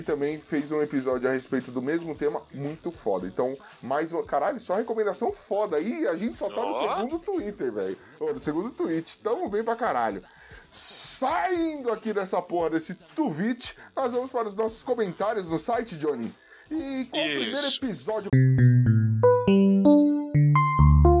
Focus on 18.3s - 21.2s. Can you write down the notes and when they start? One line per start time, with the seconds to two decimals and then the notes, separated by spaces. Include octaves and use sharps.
18.33 C3
18.58 B2
18.86 A2
19.23 B4
19.48 G3
19.85 D4
20.35 D3
20.55 C6
20.79 D2
21.05 F4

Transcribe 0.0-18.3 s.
também fez um episódio a respeito do mesmo tema, muito foda. Então, mais uma. Caralho, só recomendação foda. E a gente só tá no segundo Twitter, velho. No segundo tweet. Tamo bem pra caralho. Saindo aqui dessa porra, desse tweet, nós vamos para os nossos comentários no site, Johnny. E qual o Isso. primeiro episódio